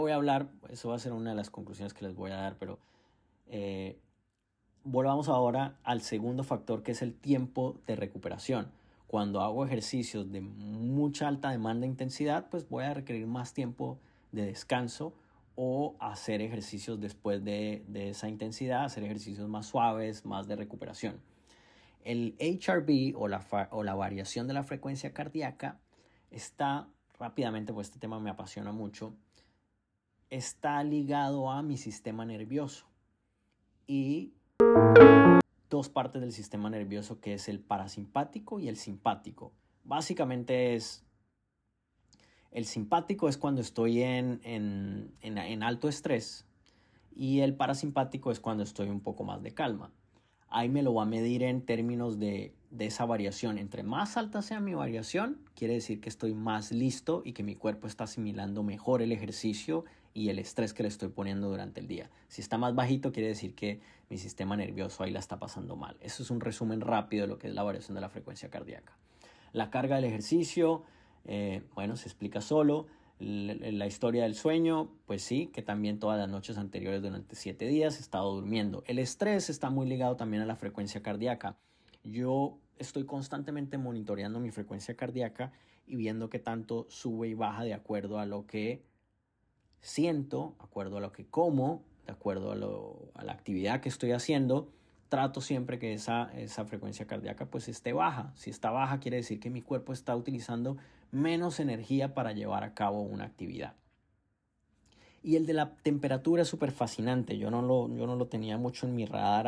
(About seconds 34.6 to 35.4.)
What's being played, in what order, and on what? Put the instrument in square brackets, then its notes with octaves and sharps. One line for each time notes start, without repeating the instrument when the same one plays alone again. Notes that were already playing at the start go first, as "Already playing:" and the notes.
Already playing: [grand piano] A#3 [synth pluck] G#4
[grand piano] A2
[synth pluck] A#4
[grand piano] C#4 [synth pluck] A4
[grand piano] F3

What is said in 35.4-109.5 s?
dos partes del sistema nervioso que es el parasimpático y el simpático. Básicamente es, el simpático es cuando estoy en, en, en, alto estrés y el parasimpático es cuando estoy un poco más de calma. Ahí me lo va a medir en términos de, de esa variación. Entre más alta sea mi variación, quiere decir que estoy más listo y que mi cuerpo está asimilando mejor el ejercicio y el estrés que le estoy poniendo durante el día. Si está más bajito, quiere decir que mi sistema nervioso ahí la está pasando mal. Eso es un resumen rápido de lo que es la variación de la frecuencia cardíaca. La carga del ejercicio, eh, bueno, se explica solo. La, historia del sueño, pues sí, que también todas las noches anteriores durante siete días he estado durmiendo. El estrés está muy ligado también a la frecuencia cardíaca. Yo estoy constantemente monitoreando mi frecuencia cardíaca y viendo qué tanto sube y baja de acuerdo a lo que siento, de acuerdo a lo que como, de acuerdo a, la actividad que estoy haciendo, trato siempre que esa, esa frecuencia cardíaca pues esté baja. Si está baja quiere decir que mi cuerpo está utilizando menos energía para llevar a cabo una actividad. Y el de la temperatura es súper fascinante. Yo no, lo, yo no lo tenía mucho en mi radar